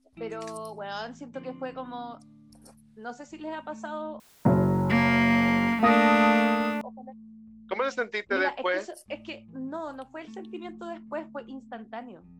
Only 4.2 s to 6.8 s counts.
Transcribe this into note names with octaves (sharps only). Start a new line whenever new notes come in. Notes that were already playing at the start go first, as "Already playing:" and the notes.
F#1 F#3
A#3
A3 A#3 D4 D#6 A#6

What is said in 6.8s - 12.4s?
Ojalá. ¿Cómo te sentiste Mira, es, que después? eso- es que no, no fue el sentimiento después, fue instantáneo.